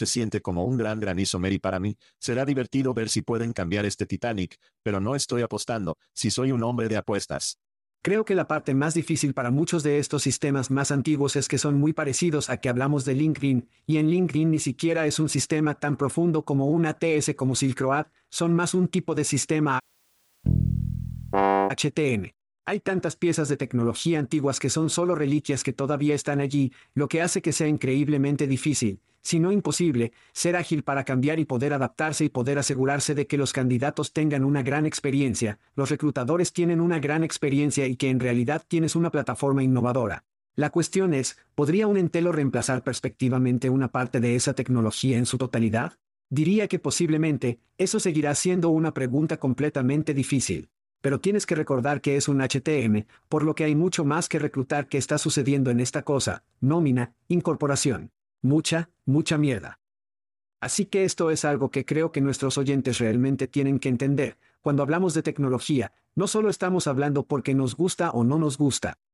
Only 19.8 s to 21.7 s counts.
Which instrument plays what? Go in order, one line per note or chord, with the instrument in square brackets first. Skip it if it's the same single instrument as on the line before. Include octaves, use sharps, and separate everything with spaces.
[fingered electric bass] E1
[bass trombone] G2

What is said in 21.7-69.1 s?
HTM. Hay tantas piezas de tecnología antiguas que son solo reliquias que todavía están allí, lo que hace que sea increíblemente difícil, si no imposible, ser ágil para cambiar y poder adaptarse y poder asegurarse de que los candidatos tengan una gran experiencia, los reclutadores tienen una gran experiencia y que en realidad tienes una plataforma innovadora. La cuestión es, ¿podría un Entelo reemplazar perspectivamente una parte de esa tecnología en su totalidad? Diría que posiblemente, eso seguirá siendo una pregunta completamente difícil. Pero tienes que recordar que es un HTM, por lo que hay mucho más que reclutar que está sucediendo en esta cosa, nómina, incorporación. Mucha, mucha mierda. Así que esto es algo que creo que nuestros oyentes realmente tienen que entender. Cuando hablamos de tecnología, no solo estamos hablando porque nos gusta o no nos gusta.